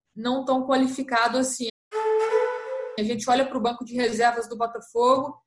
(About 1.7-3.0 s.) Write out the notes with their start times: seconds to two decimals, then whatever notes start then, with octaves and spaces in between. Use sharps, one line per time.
1.92 A4
2.20 A4
2.29 B4
2.66 C5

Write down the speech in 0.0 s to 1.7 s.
não tão qualificado assim.